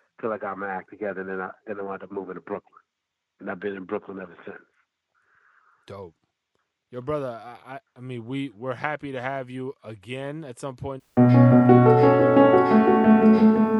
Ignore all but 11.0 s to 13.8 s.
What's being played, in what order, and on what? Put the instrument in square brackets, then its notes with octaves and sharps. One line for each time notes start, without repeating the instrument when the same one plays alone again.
[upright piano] B2
C#4
B2
F#4
A4
C#4
C#4
C#4
F#4
A3
F#4
A3
A3
A3
A3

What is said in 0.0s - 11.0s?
till I got my act together. And then I then I wound up moving to Brooklyn, and I've been in Brooklyn ever since. Dope. Yo, brother, I, I mean we we're happy to have you again at some point